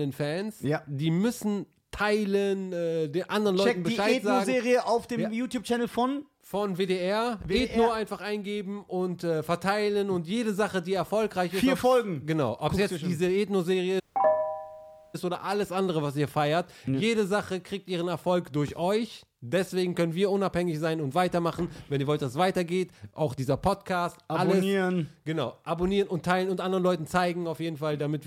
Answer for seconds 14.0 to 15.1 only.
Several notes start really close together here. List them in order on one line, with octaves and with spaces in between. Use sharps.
G5 B5 D#5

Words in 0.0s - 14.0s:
den Fans. Ja. Die müssen teilen, äh, den anderen Leuten Check die Bescheid sagen. Ethno-Serie auf dem Ja. YouTube-Channel von. Von WDR, WDR. Ethno einfach eingeben und äh, verteilen und jede Sache, die erfolgreich ist. Vier Folgen. Genau. Ob es jetzt diese Ethno-Serie